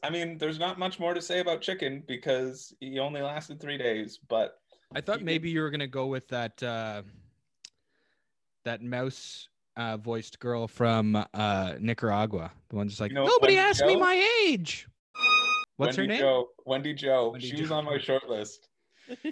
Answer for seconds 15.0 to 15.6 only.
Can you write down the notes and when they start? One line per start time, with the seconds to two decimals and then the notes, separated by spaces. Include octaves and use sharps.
15.20 D#6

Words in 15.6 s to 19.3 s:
What's Wendy her name? Joe, Wendy Jo. Wendy she was Jo. on my short list.